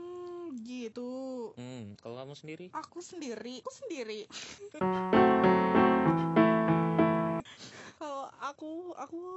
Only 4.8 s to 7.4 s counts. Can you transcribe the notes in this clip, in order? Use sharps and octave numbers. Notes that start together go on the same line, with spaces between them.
F#3
A3 C4 F#4
F#3
A3 C4 F#4
E3
A3 E4
E3
A3 E4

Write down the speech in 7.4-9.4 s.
Kalau aku, aku